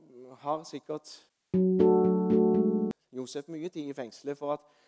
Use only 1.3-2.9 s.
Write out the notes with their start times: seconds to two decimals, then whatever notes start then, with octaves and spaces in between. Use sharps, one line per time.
1.54 F#3
1.79 A3 D4 F#4 A4
2.04 F#3
2.30 A3 D4 F#4 A4
2.54 G#3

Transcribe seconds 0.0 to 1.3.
har sikkert